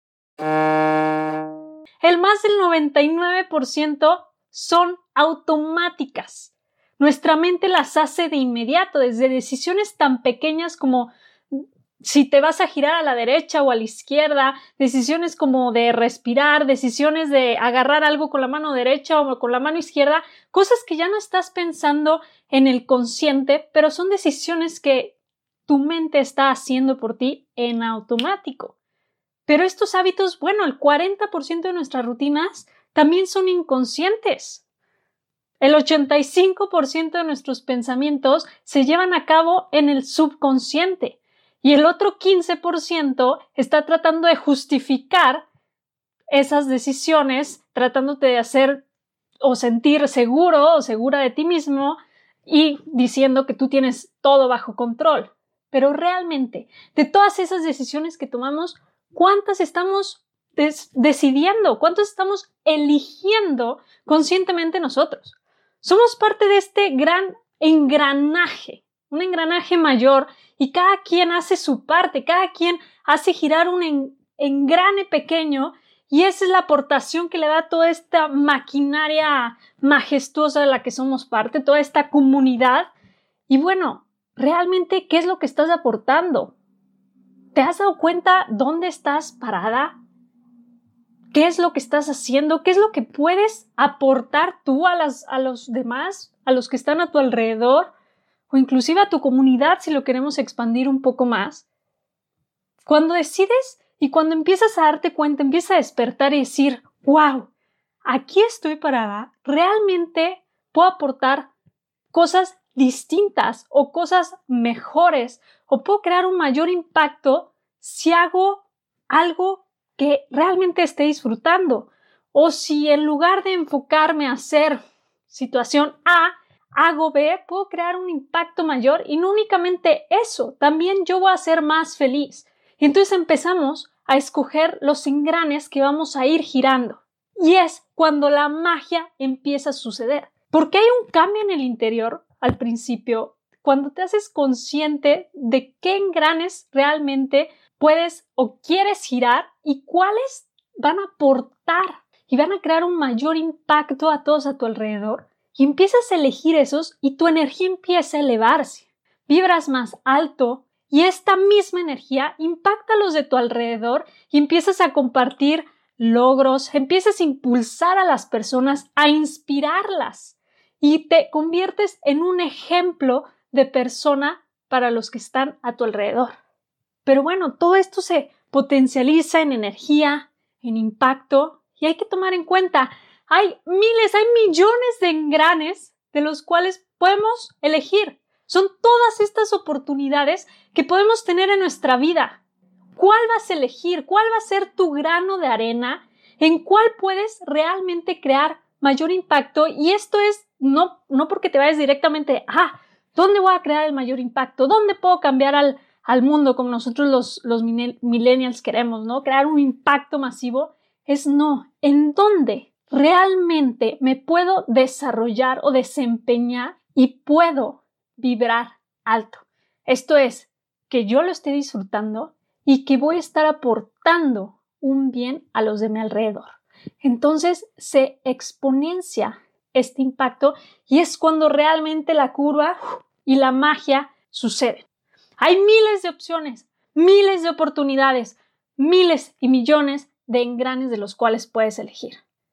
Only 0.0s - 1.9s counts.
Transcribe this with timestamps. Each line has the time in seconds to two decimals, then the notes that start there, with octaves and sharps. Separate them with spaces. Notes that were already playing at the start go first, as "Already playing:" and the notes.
0.43 D#3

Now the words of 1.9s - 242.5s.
el más del 99% son automáticas. Nuestra mente las hace de inmediato, desde decisiones tan pequeñas como si te vas a girar a la derecha o a la izquierda, decisiones como de respirar, decisiones de agarrar algo con la mano derecha o con la mano izquierda, cosas que ya no estás pensando en el consciente, pero son decisiones que tu mente está haciendo por ti en automático. Pero estos hábitos, bueno, el 40% de nuestras rutinas también son inconscientes. El 85% de nuestros pensamientos se llevan a cabo en el subconsciente y el otro 15% está tratando de justificar esas decisiones, tratándote de hacer o sentir seguro o segura de ti mismo y diciendo que tú tienes todo bajo control. Pero realmente, de todas esas decisiones que tomamos, ¿cuántas estamos decidiendo? ¿Cuántas estamos eligiendo conscientemente nosotros? Somos parte de este gran engranaje un engranaje mayor y cada quien hace su parte, cada quien hace girar un engrane pequeño y esa es la aportación que le da toda esta maquinaria majestuosa de la que somos parte, toda esta comunidad. Y bueno, realmente, ¿qué es lo que estás aportando? ¿Te has dado cuenta dónde estás parada? ¿Qué es lo que estás haciendo? ¿Qué es lo que puedes aportar tú a, las, a los demás, a los que están a tu alrededor? O inclusive a tu comunidad si lo queremos expandir un poco más. Cuando decides y cuando empiezas a darte cuenta, empiezas a despertar y decir, wow, aquí estoy parada, realmente puedo aportar cosas distintas o cosas mejores o puedo crear un mayor impacto si hago algo que realmente esté disfrutando o si en lugar de enfocarme a hacer situación A, hago B, puedo crear un impacto mayor y no únicamente eso, también yo voy a ser más feliz. Y entonces empezamos a escoger los engranes que vamos a ir girando. Y es cuando la magia empieza a suceder. Porque hay un cambio en el interior al principio, cuando te haces consciente de qué engranes realmente puedes o quieres girar y cuáles van a aportar y van a crear un mayor impacto a todos a tu alrededor y empiezas a elegir esos y tu energía empieza a elevarse. Vibras más alto y esta misma energía impacta a los de tu alrededor y empiezas a compartir logros, empiezas a impulsar a las personas, a inspirarlas y te conviertes en un ejemplo de persona para los que están a tu alrededor. Pero bueno, todo esto se potencializa en energía, en impacto y hay que tomar en cuenta hay miles, hay millones de engranes de los cuales podemos elegir. Son todas estas oportunidades que podemos tener en nuestra vida. ¿Cuál vas a elegir? ¿Cuál va a ser tu grano de arena? ¿En cuál puedes realmente crear mayor impacto? Y esto es no, no porque te vayas directamente, ah, ¿dónde voy a crear el mayor impacto? ¿Dónde puedo cambiar al, al mundo como nosotros los, los millennials queremos, ¿no? Crear un impacto masivo. Es no, ¿en dónde? Realmente me puedo desarrollar o desempeñar y puedo vibrar alto. Esto es, que yo lo esté disfrutando y que voy a estar aportando un bien a los de mi alrededor. Entonces se exponencia este impacto y es cuando realmente la curva y la magia suceden. Hay miles de opciones, miles de oportunidades, miles y millones de engranes de los cuales puedes elegir.